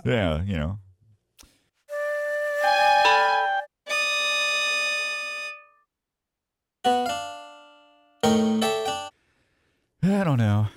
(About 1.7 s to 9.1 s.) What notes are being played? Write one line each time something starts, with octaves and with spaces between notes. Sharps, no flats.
D5
G5 G#5
A4 B5 F6
D5 D#6
B3 F#4
D4 F5
A2 D#3 D#4 A#4 G5 C#6
A4 C#5 D5 E5 G5 A5
D4 G5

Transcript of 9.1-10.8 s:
I don't know.